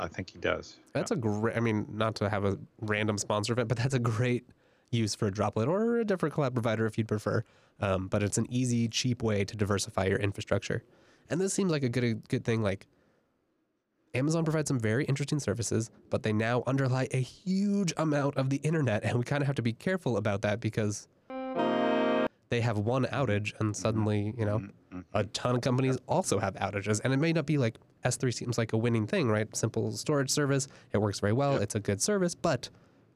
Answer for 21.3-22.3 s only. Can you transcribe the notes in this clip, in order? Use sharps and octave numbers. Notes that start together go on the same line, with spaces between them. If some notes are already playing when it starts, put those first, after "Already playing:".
Already playing: C4
C3 F3 A#3 D#4